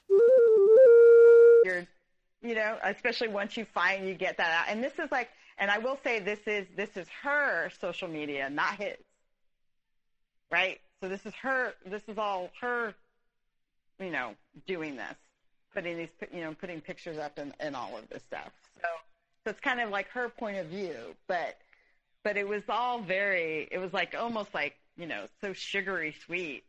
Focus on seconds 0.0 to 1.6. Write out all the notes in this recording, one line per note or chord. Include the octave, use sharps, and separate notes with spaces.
G4
A#4
C5
A#4
A4
G4
A4
C5
A#4